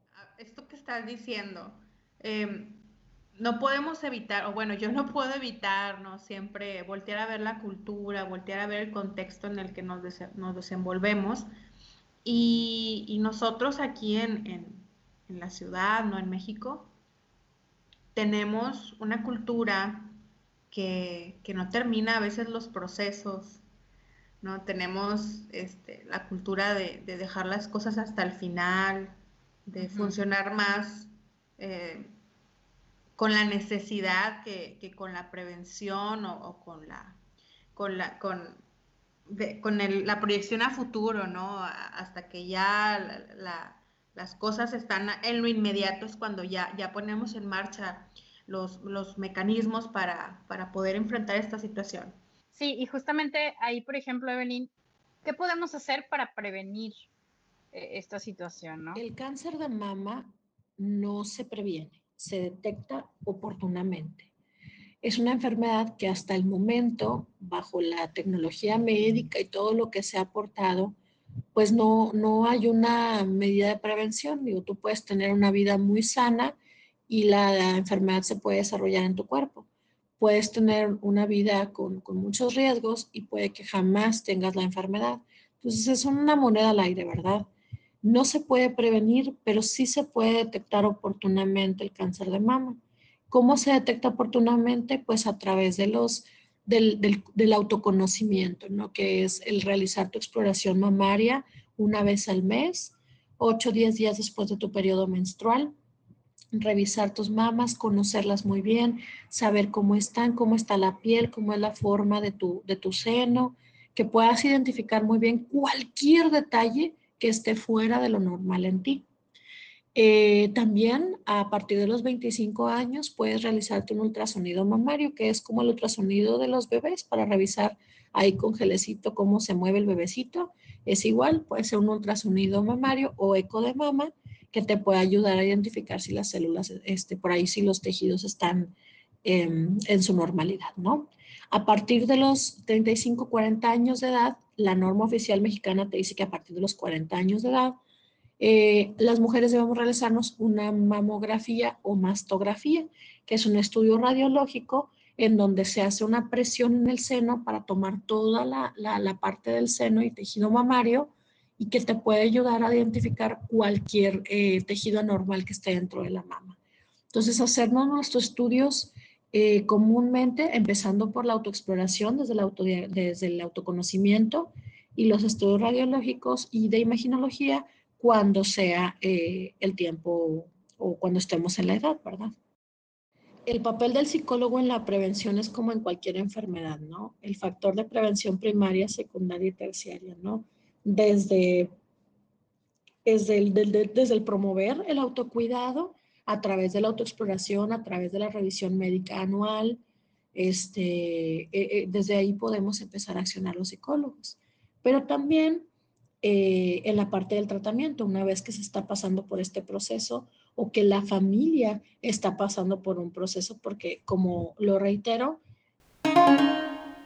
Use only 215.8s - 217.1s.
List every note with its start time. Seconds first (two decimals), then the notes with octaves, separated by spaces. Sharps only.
216.05 D#4
216.16 F4
216.27 C#4
216.38 D#4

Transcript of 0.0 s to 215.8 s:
Ah, esto que estás diciendo, em, no podemos evitar, o bueno, yo no puedo evitar, ¿no? Siempre voltear a ver la cultura, voltear a ver el contexto en el que nos, nos desenvolvemos. Y, nosotros aquí en, en, la ciudad, ¿no? En México, tenemos una cultura que, que, no termina a veces los procesos, ¿no? Tenemos este, la cultura de, de, dejar las cosas hasta el final, de funcionar más eh, con la necesidad que, que con la prevención o, con la con la con, con el, la proyección a futuro, ¿no? Hasta que ya la, las cosas están en lo inmediato es cuando ya, ya ponemos en marcha los, los mecanismos para, para poder enfrentar esta situación. Sí, y justamente ahí, por ejemplo, Evelyn, ¿qué podemos hacer para prevenir eh, esta situación? ¿no? El cáncer de mama no se previene, se detecta oportunamente. Es una enfermedad que hasta el momento, bajo la tecnología médica y todo lo que se ha aportado, pues no, no hay una medida de prevención. Digo, tú puedes tener una vida muy sana y la, enfermedad se puede desarrollar en tu cuerpo. Puedes tener una vida con, con, muchos riesgos y puede que jamás tengas la enfermedad. Entonces es una moneda al aire, ¿verdad? No se puede prevenir, pero sí se puede detectar oportunamente el cáncer de mama. ¿Cómo se detecta oportunamente? Pues a través de los del, autoconocimiento, ¿no? que es el realizar tu exploración mamaria una vez al mes, 8 o 10 días después de tu periodo menstrual, revisar tus mamas, conocerlas muy bien, saber cómo están, cómo está la piel, cómo es la forma de tu, de tu seno, que puedas identificar muy bien cualquier detalle que esté fuera de lo normal en ti. Eh, también a partir de los 25 años puedes realizarte un ultrasonido mamario, que es como el ultrasonido de los bebés para revisar ahí con gelecito cómo se mueve el bebecito. Es igual, puede ser un ultrasonido mamario o eco de mama que te puede ayudar a identificar si las células, este, por ahí si los tejidos están em, en su normalidad, ¿no? A partir de los 35, 40 años de edad, la norma oficial mexicana te dice que a partir de los 40 años de edad, eh, las mujeres debemos realizarnos una mamografía o mastografía, que es un estudio radiológico en donde se hace una presión en el seno para tomar toda la, la, parte del seno y tejido mamario y que te puede ayudar a identificar cualquier eh, tejido anormal que esté dentro de la mama. Entonces, hacernos nuestros estudios eh, comúnmente, empezando por la autoexploración desde el, auto, desde el autoconocimiento y los estudios radiológicos y de imaginología, cuando sea eh, el tiempo o cuando estemos en la edad, ¿verdad? El papel del psicólogo en la prevención es como en cualquier enfermedad, ¿no? El factor de prevención primaria, secundaria y terciaria, ¿no? Desde, desde, el, desde el promover el autocuidado a través de la autoexploración, a través de la revisión médica anual, este, eh, eh, desde ahí podemos empezar a accionar los psicólogos. Pero también eh, en la parte del tratamiento, una vez que se está pasando por este proceso o que la familia está pasando por un proceso, porque como lo reitero,